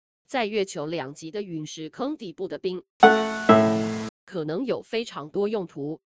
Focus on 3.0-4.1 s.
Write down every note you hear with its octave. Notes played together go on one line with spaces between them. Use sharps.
A3 F#5
A2 E5